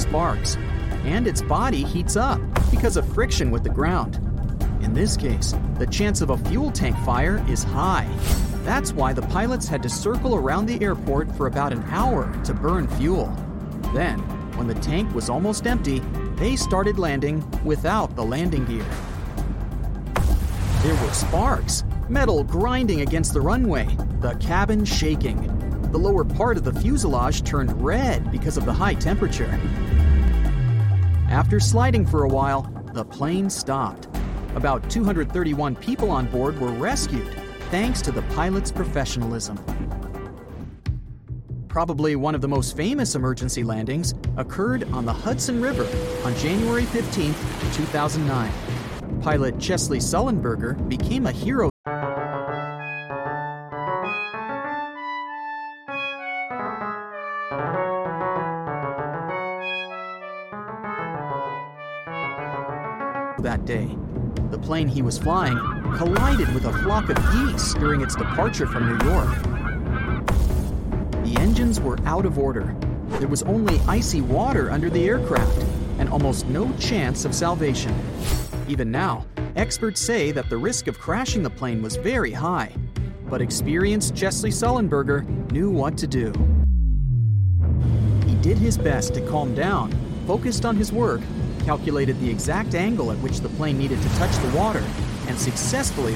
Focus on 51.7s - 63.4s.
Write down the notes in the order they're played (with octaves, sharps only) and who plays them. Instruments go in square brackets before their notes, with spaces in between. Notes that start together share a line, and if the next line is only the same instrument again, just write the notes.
[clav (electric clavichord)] D3 [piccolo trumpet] F#5
[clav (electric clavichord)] C#3
[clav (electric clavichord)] D3 [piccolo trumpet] E5
[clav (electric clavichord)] C#3
[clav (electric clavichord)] D3 [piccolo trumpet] E5
[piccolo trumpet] G#5
[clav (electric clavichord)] C#3 [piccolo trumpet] A5
[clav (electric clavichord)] D3
[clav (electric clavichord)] D3 [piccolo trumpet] B5
[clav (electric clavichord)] F#3
[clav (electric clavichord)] G#3 [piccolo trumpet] G#5
[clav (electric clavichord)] A3 [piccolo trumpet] A5
[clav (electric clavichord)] C#4
[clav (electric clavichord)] D4 [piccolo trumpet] A5
[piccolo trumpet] B5
A5
[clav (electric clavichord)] C#4 [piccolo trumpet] G#5
[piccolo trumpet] F#5
[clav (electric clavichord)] B3 [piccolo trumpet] E5
[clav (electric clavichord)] G#3
A3
G#3
[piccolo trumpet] D5
[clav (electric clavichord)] C#3
D3
E3
[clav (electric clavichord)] F#3 [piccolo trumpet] C#5
[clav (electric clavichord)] E3 [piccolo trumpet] B4
[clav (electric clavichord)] F#3
E3
[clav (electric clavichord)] D3 [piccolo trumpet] C#5
[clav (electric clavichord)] C#3
D3
E3
[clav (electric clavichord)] F#3 [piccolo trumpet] F#5
[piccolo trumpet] G#5
E5
D5
[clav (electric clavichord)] G#3
A3
[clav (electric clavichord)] G#3 [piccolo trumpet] A4
[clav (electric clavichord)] E3
[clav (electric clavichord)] D3 [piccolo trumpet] B4
[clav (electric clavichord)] C#3
D3
[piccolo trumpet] D5
[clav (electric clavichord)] E3 [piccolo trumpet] C#5
[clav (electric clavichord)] C#3
[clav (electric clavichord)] D3 [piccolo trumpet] B4
[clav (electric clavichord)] C#3
[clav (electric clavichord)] D3 [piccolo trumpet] F#4
[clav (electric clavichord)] A3
C#4
C#4